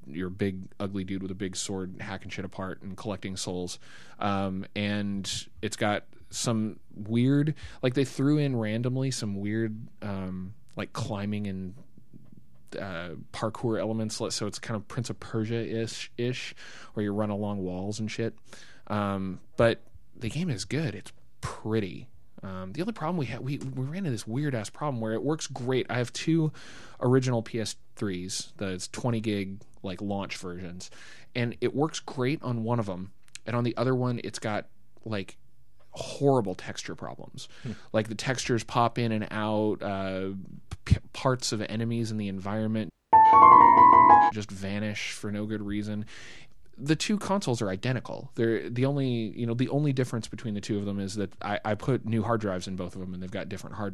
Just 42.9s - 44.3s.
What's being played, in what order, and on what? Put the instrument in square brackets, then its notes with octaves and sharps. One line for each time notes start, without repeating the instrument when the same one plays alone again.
[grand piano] A5
C#6
C6
B5
A#5
B5
B5
G#5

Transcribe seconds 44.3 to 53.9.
just vanish for no good reason. The two consoles are identical. They're the only you know the only difference between the two of them is that I, I put new hard drives in both of them and they've got different hard